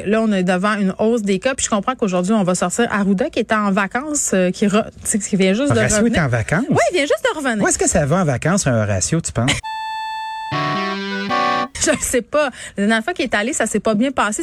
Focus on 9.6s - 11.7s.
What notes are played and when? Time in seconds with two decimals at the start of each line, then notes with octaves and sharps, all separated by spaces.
9.64 A5
10.52 D3 E3 E4 F#4 D#5
10.75 G3
11.11 B4
11.30 B3 C#4 F#4 D5 G5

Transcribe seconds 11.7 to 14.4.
Je ne sais pas. La dernière fois qu'il est allé, ça s'est pas bien passé.